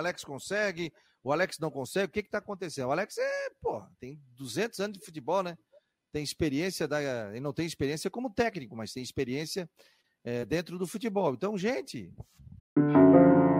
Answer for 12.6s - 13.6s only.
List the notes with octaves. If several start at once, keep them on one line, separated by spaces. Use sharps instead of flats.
D3
F#2
F3
D3